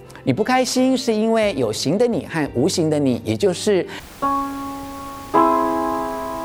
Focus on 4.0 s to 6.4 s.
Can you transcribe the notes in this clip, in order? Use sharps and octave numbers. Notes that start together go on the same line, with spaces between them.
C#4
C4 E4 G#4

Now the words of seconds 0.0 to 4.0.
你不开心是因为有形的你和无形的你，也就是